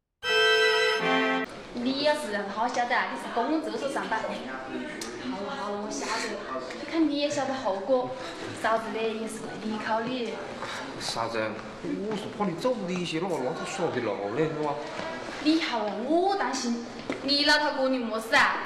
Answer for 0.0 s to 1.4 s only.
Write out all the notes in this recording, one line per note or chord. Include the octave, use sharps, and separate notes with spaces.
A4 B4 F5 E6 G6
F3 A3 C4 G4 E5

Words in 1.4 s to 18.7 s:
你要是让他晓得啊，你是公共厕所上班。好了好了，我晓得，你看你也晓得后果。嫂子呢也是为你考虑。嫂子，我是怕你走的一些那那他耍的漏嘞，是吧？你还为我担心？你老头哥你么事啊？